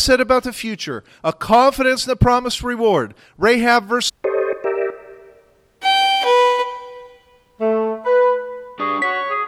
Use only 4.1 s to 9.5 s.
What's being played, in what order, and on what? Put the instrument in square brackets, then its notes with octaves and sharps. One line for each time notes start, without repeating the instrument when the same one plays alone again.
[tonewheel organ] G4 A4 C5 C#5 D#5
G4 A#4 D5 E5
[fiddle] G5
B4
[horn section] A3
B4
[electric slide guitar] D4 G4 D5 [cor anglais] G#4 [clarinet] C#6
[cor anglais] F#4 [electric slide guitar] C#5 [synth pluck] B6
[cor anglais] G#4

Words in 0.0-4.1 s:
said about the future, a confidence in the promised reward. Rahab, verse